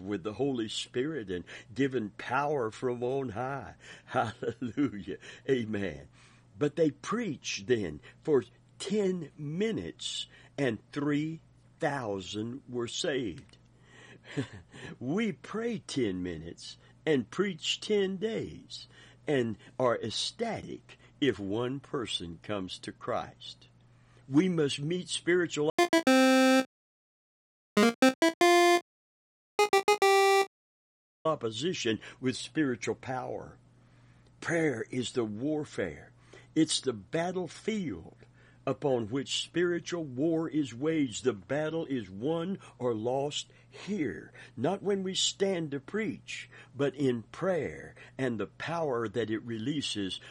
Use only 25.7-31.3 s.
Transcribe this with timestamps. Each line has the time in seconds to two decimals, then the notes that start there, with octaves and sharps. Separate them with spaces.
25.79 F4
25.93 E4
26.07 C4
27.77 G#3
27.83 A#3
28.02 C4
28.22 E4
28.41 F4
29.59 G#4
29.73 G4
29.88 G#4
30.02 G4